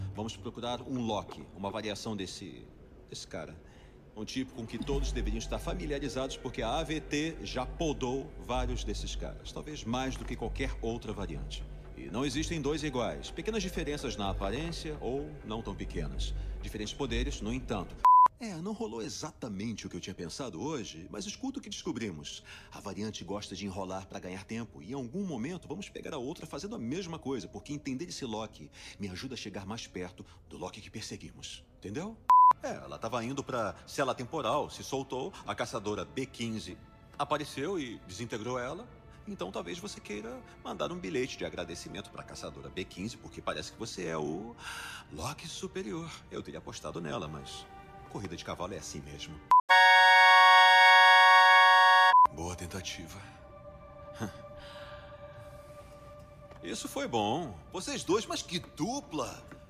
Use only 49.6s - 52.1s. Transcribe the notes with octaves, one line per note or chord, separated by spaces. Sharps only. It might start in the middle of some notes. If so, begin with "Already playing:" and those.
C#5 F#5 A#5 C#6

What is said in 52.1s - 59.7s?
Boa tentativa. Isso foi bom. Vocês dois, mas que dupla!